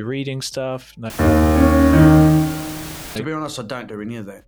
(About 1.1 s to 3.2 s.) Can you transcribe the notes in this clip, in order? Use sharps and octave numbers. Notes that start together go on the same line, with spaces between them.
D#2
C#4
D#3